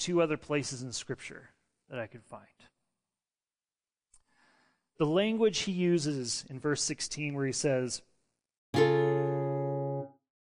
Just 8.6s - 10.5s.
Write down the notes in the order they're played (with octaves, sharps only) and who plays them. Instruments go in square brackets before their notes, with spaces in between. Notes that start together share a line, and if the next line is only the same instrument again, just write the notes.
[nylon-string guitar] C#3 F4 A4